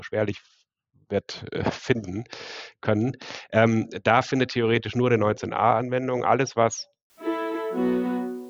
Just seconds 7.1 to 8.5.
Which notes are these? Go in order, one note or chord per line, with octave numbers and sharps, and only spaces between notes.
E4 A4
F#3 B3 F#4